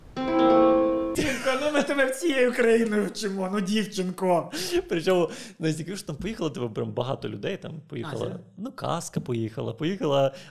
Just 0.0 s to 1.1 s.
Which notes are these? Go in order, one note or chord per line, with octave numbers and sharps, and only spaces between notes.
C4
E4
A#3
A3